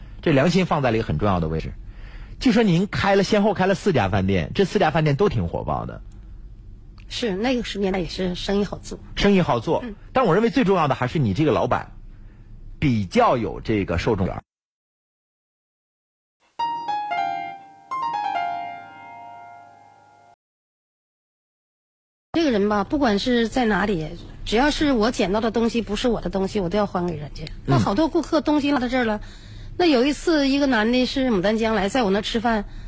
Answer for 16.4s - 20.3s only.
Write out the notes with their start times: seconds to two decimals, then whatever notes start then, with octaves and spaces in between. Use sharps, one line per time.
16.59 A#5
16.88 G#5
17.11 F5
17.17 G5
17.91 C6
18.02 A#5
18.13 G#5
18.24 G5
18.35 F5